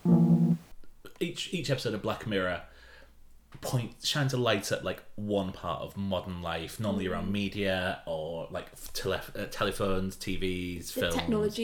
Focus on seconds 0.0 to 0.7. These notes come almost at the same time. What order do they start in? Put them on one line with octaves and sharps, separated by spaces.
F3 A#3 E3